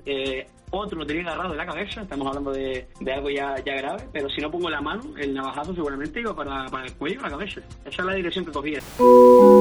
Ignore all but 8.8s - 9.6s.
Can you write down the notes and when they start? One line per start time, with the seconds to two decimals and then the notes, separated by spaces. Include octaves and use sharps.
8.99 B3 F#4 B4 B5
9.38 G#3 C#4 F#4